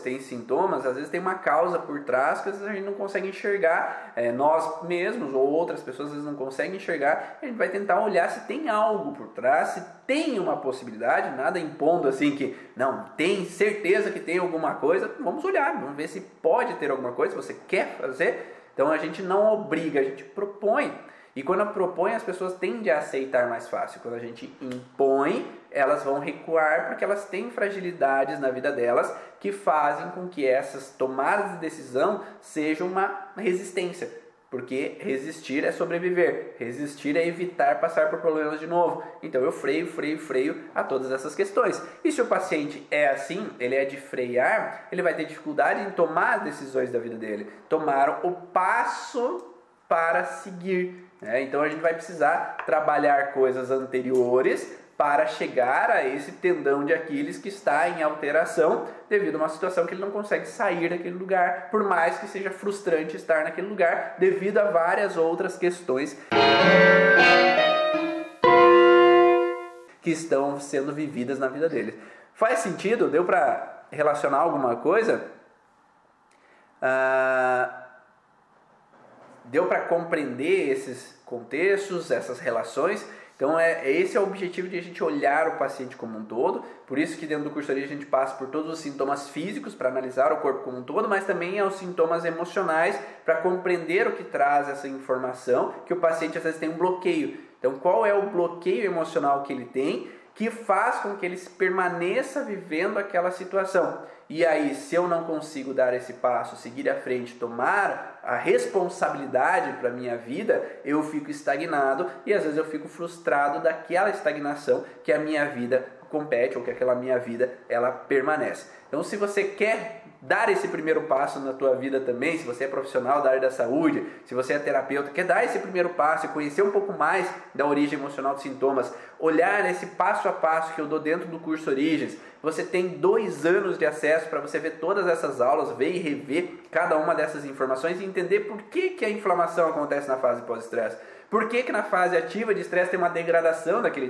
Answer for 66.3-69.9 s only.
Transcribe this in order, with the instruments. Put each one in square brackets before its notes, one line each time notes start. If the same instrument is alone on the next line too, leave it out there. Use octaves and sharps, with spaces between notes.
[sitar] A2 C#3 G#4
F2 G3 C#5
B3 C#4 F4
B3
D#5
E4
[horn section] F4 [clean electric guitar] B4